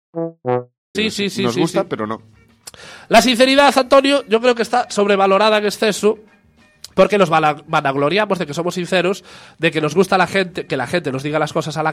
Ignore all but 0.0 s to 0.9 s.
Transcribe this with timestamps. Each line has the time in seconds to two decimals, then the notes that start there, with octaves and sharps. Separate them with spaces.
0.16 E3
0.46 B2